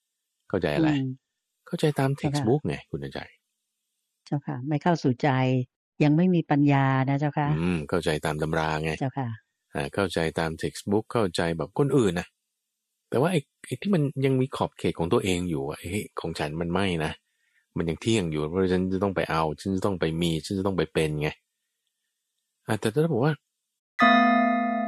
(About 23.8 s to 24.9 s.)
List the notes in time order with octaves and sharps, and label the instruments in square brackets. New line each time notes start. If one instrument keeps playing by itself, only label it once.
[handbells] A3 B3 F5 D#6 A6 B6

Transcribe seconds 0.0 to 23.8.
เข้าใจอะไรอืม เข้าใจตาม textbook ไงคุณใจ เจ้าค่ะ ไม่เข้าสู่ใจยังไม่มีปัญญานะเจ้าค่ะ อืม เข้าใจตามตำราไง เจ้าค่ะ อ่า เข้าใจตาม textbook เข้าใจแบบคนอื่นนะ แต่ว่าไอ้ไอ้ที่มันยังมีขอบเขตของตัวเองอยู่อะเฮ้ยของฉันมันไม่นะมันยังเที่ยงอยู่เพราะฉันจะต้องไปเอา ฉันจะต้องไปมี ฉันจะต้องไปเป็นไงอ่าแต่ถ้าบอกว่า